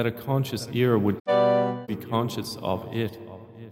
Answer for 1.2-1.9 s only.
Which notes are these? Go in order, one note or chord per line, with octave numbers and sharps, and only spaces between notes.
B2 G3 B3 D5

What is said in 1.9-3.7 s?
be conscious of it.